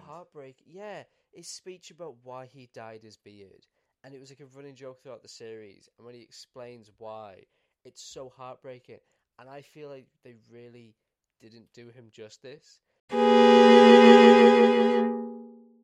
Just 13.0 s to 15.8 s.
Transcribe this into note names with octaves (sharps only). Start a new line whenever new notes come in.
A#3 G4 G#4 B4